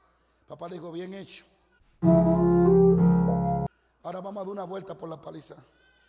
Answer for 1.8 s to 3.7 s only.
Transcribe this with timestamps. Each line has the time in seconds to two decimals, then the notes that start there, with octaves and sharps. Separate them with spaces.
2.02 C#2 C#3 F3 E4
2.24 E4
2.35 F4
2.66 G4
2.91 A4
2.97 C#2 C#3 F3 A#4
3.28 F5